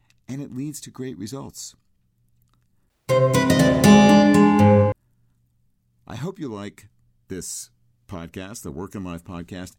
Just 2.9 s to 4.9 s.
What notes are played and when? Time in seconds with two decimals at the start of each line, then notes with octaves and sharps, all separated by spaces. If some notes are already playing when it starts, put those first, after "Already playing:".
3.09 C3 C5
3.34 C3 B4
3.50 D#5
3.59 D2 D5
3.84 G#3 D5
4.09 D4
4.34 G#3
4.59 G#2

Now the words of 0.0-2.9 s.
and it leads to great results.